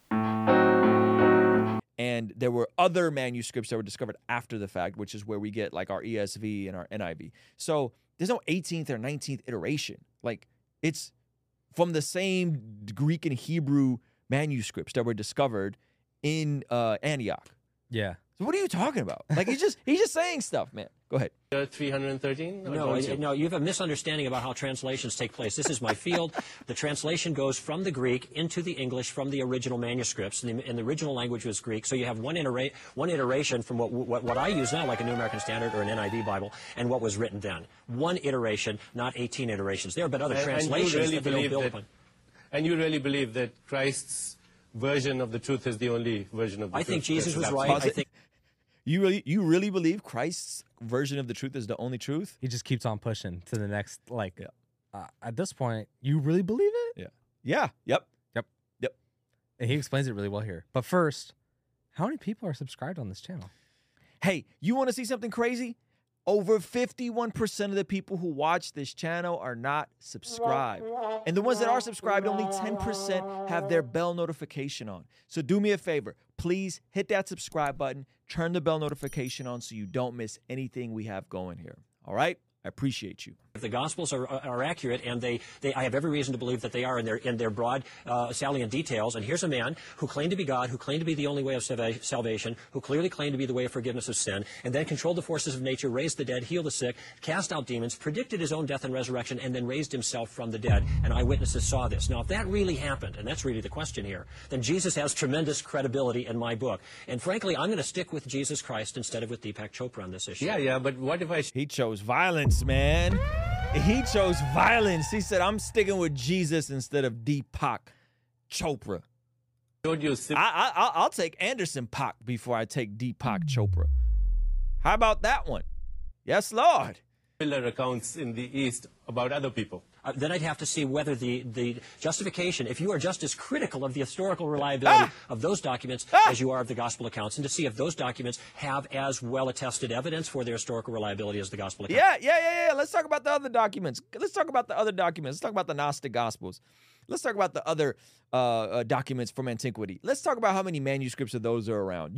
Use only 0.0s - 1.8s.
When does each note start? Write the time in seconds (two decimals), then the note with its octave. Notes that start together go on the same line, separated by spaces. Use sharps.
0.11 A2
0.47 F#3 C4 D#4 F#4
0.83 A2
1.19 F#3 C4 D#4 F#4
1.54 A2